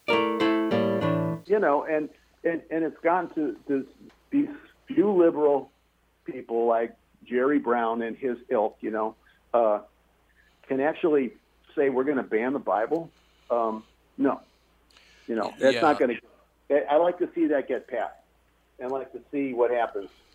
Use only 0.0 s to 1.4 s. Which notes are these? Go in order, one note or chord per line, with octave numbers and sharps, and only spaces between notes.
A3 E4 A#4 D5
A3 E4 A4 C5
A2 G3 A#3
A2 E3 A3 D4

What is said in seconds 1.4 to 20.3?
You know, and and and it's gone to this, these few liberal people like Jerry Brown and his ilk. You know, uh, can actually say we're going to ban the Bible. Um, no, you know that's Yeah. not going to. I like to see that get passed, and like to see what happens.